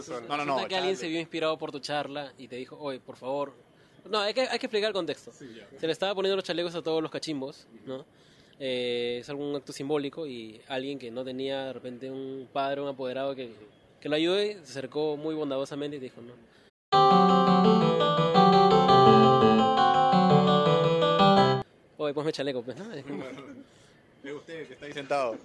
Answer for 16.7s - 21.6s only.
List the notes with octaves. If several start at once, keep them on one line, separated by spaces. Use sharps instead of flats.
C4 G4
F#3
C4
F#3
A3
E3
D4
E3
F#3 G4
F#3 G4
C4 A4
C3 G4
A2
C4
A2
C4
C4 F#4
C4
F#3
D3
D4
E3
E3
D4
G3 D4
C3 E4